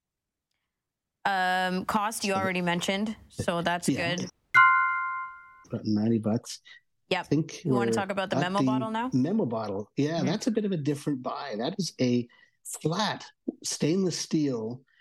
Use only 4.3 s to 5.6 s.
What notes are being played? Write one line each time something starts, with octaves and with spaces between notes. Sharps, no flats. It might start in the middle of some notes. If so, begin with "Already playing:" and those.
C6 F6 F#6 C7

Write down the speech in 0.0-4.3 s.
Um, cost you So- already mentioned, so that's yeah, good.